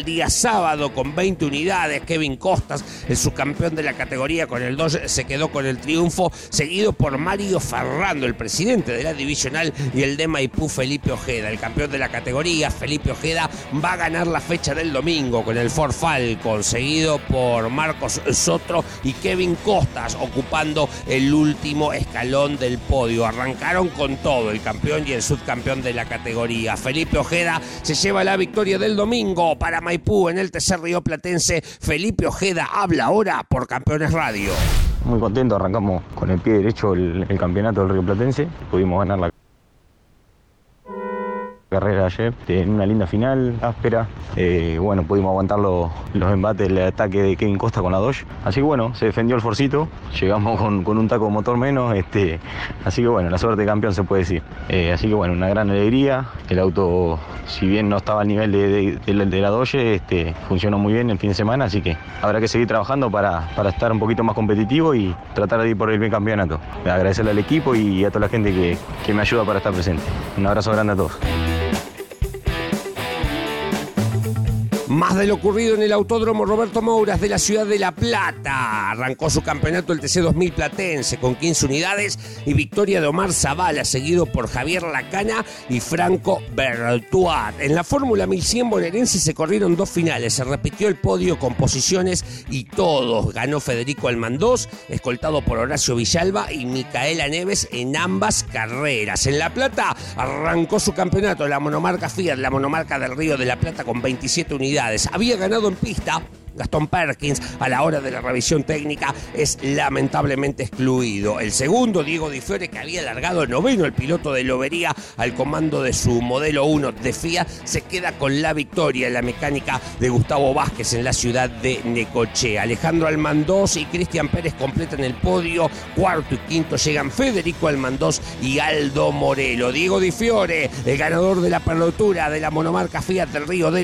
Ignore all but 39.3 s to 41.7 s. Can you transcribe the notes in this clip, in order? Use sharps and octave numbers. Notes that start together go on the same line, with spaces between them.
G3 G#3 G4 A#4 B4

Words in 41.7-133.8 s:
carrera ayer en una linda final, áspera, eh, bueno, pudimos aguantar los, embates, el ataque de Kevin Costa con la Dodge, así que bueno, se defendió el forcito, llegamos con, un taco motor menos, este, así que bueno, la suerte de campeón se puede decir, eh, así que bueno, una gran alegría, el auto, si bien no estaba al nivel de, la Dodge, este, funcionó muy bien el fin de semana, así que habrá que seguir trabajando para, para estar un poquito más competitivo y tratar de ir por el bien campeonato. Agradecerle equipo y a toda la gente que, que me ayuda para estar presente. Un abrazo grande a todos. Más de lo ocurrido en el Autódromo Roberto Mouras de la ciudad de La Plata. Arrancó su campeonato el TC 2000 Platense con 15 unidades y victoria de Omar Zavala, seguido por Javier Lacana y Franco Bertuat. En la Fórmula 1100 bonaerense se corrieron dos finales. Se repitió el podio con posiciones y todos. Ganó Federico Almandós, escoltado por Horacio Villalba y Micaela Neves en ambas carreras. En La Plata arrancó su campeonato la monomarca Fiat, la monomarca del Río de la Plata con 27 unidades había ganado en pista Gastón Perkins, a la hora de la revisión técnica, es lamentablemente excluido. El segundo, Diego Di Fiore, que había largado noveno, el piloto de Lobería, al comando de su modelo 1 de FIA, se queda con la victoria en la mecánica de Gustavo Vázquez en la ciudad de Necochea. Alejandro Almandós y Cristian Pérez completan el podio. Cuarto y quinto llegan Federico Almandós y Aldo Morelo. Diego Di Fiore, el ganador de la pelotura de la monomarca Fiat del Río de